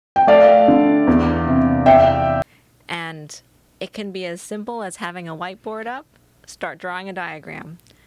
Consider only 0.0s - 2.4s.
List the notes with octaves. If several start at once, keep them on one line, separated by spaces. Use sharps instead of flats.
G5
A3 D5 F5
D3
E2
C3
E2 E5 G5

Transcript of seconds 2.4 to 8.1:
And it can be as simple as having a whiteboard up, start drawing a diagram.